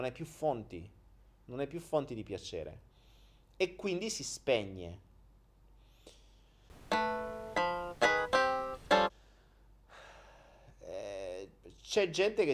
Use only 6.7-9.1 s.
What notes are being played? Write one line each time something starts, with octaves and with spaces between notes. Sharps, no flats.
A3 B4
F3 B5
D#3 G#4 B4 A#5 B5
C4 G4
F3 G3 C#4 F4 A4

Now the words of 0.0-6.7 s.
non hai più fonti, non hai più fonti di piacere. E quindi si spegne.